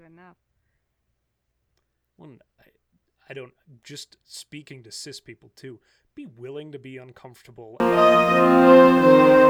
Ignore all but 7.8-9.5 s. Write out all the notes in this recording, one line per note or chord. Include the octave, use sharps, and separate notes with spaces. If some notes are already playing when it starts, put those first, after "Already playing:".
Already playing: F3 A#3
D#5
F3 C4
C5
D#3 C4 C5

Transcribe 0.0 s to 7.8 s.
enough one I, I don't just speaking to cis people too be willing to be uncomfortable